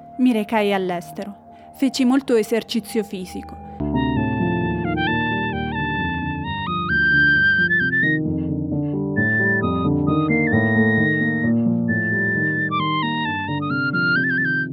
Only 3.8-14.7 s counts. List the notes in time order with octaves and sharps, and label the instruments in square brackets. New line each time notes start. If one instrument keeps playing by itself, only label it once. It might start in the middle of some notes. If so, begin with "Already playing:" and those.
Already playing: [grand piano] D2
[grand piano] C3 [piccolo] A#5
[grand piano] A2 [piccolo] A5
[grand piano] F3
D#2
[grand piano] D#3 [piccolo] F5
[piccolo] G5
[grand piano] A#2 [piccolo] A5
[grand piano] G3
[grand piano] D#2 [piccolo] G5
[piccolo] A#5
[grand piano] D3 [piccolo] A5
[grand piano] F2
D3
[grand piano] G2 [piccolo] A#5
[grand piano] F3 [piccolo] D#6
[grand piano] D2 [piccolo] G6
[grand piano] D3
G2
F3
[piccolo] A6
[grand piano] C3 [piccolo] G6
[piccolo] A6
[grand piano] D#3 [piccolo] A#6
[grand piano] F2
D3
D3
G3
[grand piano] A2 [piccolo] A6
[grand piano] G3
[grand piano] F2 [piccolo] D#6
[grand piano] D3
[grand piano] D#3 [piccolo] D#6
[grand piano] A#3 [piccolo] C7
[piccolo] A6
[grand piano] A2 [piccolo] A#6
[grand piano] A3
D#3
A#3
A#2
F3
[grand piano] A2 [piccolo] A6
[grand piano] G3
D#3
G3
[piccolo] D6
[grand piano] D#3 [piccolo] C6
[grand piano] A#3 [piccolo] A#5
[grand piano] G2 [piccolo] A5
[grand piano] D3 [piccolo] A#5
[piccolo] D#6
[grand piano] C3 [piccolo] F6
[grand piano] F3 [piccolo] F6
[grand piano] C3 [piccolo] G6
[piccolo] A6
G6
[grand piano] D#3 [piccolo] A6
[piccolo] G6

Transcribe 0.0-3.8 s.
Mi recai all'estero, feci molto esercizio fisico,